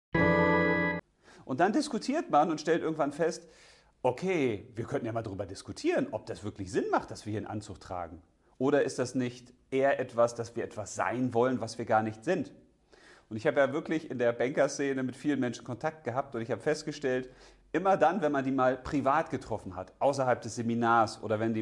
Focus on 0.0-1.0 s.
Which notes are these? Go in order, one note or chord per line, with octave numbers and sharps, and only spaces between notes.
F2 E3 D4 G#4 A4 B4 B5